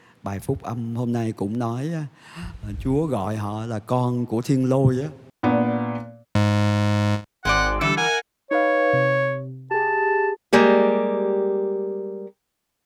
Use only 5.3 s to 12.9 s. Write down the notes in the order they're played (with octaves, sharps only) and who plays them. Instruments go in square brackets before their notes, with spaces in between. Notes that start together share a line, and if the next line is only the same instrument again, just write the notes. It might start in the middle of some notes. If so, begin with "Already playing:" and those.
[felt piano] A#2 B3 D4
[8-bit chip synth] G#2
[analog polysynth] G#1 [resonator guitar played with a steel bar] G#3 C4 D5 [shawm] F#5
[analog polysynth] D3 G3 [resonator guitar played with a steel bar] E3 [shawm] A4
[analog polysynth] A#4 F#5 [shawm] G#5
[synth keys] D#4 B4 F5 [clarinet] C#5
[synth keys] C3
[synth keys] G4 G#4 [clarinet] A5
[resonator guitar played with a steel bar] G3 G#3 A#3 G4